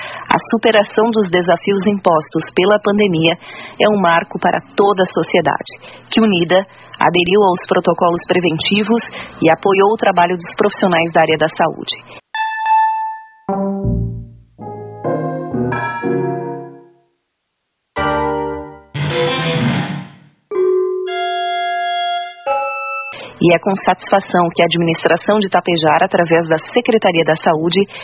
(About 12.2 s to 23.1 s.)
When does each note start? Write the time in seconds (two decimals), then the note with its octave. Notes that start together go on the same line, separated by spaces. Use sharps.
12.35 A5
12.66 A5
13.49 G3
13.84 A#1
14.58 A1 G#4
15.04 D#3 C4 F4 C5
15.51 D#2 B2
15.72 A#5 E6 G#6 D7
16.01 C#3 F3 F#4 A#4
17.96 D2 D4 G4 A#4 B5
18.95 F#2 D3
19.10 F4 B4
19.27 C4
19.39 E3 B3
19.55 C#2 A#2
19.68 D3 F#3
20.51 F#4 G#4
21.07 F5 G#6
22.46 C#5 G#5 E6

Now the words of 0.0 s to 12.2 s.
a superação dos desafios impostos pela pandemia é um marco para toda a sociedade, que unida aderiu aos protocolos preventivos e apoiou o trabalho dos profissionais da área da saúde.